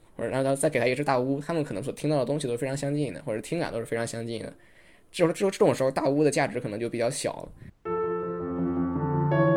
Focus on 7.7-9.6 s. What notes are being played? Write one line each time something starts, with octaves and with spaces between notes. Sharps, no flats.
F3 A4
F3
F3
F2
F2
F2
D3
F3
E3 C#5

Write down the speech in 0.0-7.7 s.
或者然后再给他一只大乌，他们可能所听到的东西都是非常相近的，或者听感都是非常相近的。这种这种这种时候，大乌的价值可能就比较小，